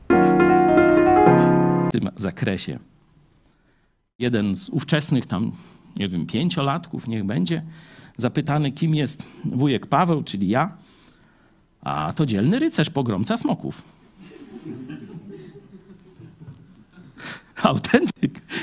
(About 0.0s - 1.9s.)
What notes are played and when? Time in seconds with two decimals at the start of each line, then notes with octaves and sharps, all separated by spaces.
0.10 D#3 F#3 A#3 C#4 F4
0.40 F4
0.49 F#4
0.68 D#4
0.77 F4
0.88 D#4
0.97 F4
1.06 F#4
1.16 G#4
1.26 C#3 F3 B3 D#4 F4